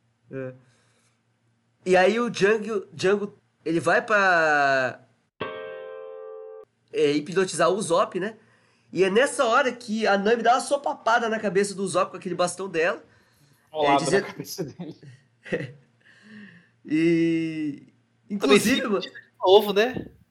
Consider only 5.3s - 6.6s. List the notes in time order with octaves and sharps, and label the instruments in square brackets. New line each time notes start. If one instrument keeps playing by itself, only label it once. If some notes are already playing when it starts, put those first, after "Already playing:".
[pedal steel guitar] G4 A4 C5 D#5 C#6